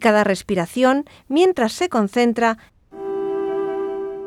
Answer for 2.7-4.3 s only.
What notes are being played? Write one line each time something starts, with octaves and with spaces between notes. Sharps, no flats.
E4 G4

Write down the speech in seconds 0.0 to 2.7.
cada respiración mientras se concentra